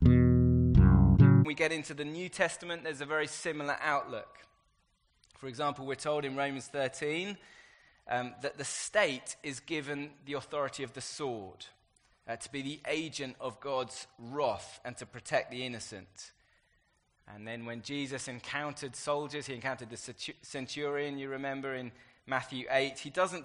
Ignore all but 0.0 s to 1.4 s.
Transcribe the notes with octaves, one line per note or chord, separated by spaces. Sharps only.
E2 B2
C2 F#2
A2 C#3 F#3